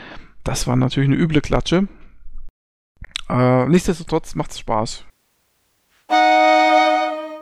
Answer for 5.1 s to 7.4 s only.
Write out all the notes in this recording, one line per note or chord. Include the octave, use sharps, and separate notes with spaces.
D#4 D#5 F#5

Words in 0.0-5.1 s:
Das war natürlich eine üble Klatsche. Äh, nichtsdestotrotz macht es Spaß.